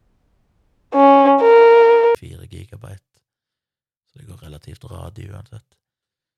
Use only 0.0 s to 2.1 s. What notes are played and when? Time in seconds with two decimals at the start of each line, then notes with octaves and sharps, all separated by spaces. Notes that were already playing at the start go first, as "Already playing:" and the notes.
0.94 C#4
1.41 A#4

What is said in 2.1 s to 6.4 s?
fire gigabyte. Så det går relativt radig uansett.